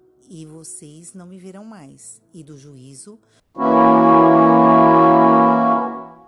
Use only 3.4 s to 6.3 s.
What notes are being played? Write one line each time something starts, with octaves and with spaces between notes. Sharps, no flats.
E3 A#3 C#4 E4 F#4